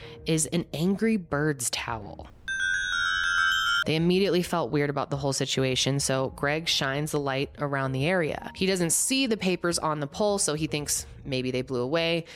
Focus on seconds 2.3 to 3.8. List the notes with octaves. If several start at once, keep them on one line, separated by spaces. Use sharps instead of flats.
G6
F#6
G#6
F6
E6
G6
E6
G7
F6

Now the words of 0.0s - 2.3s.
is an Angry Birds towel.